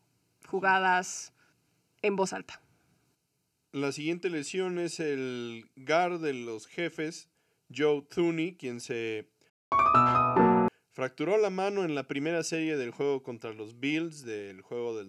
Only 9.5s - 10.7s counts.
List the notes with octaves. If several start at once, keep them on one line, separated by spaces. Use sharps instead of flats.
C#6
D6
D#6
B2 E6
D#6
F#3 A#3 A5